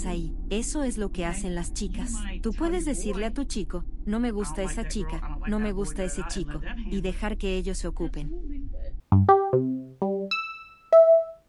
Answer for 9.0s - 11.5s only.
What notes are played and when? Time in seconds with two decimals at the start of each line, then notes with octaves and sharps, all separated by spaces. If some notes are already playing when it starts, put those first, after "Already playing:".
9.12 G2
9.29 G4
9.53 C3
10.02 G3
10.31 E6
10.92 E5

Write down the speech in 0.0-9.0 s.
ahí. Eso es lo que hacen las chicas. Tú puedes decirle a tu chico, no me gusta esa chica, no me gusta ese chico, y dejar que ellos se ocupen.